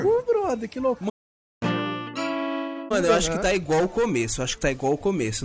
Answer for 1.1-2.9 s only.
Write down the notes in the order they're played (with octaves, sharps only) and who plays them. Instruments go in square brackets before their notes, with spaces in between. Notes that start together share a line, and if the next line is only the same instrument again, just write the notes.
[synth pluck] A#2 F3 G3 [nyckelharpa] D4
[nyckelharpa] C#4 E4 [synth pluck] E6 F6 D7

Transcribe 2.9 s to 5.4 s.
Mano, eu acho que né? tá igual o começo. Eu acho que tá igual o começo.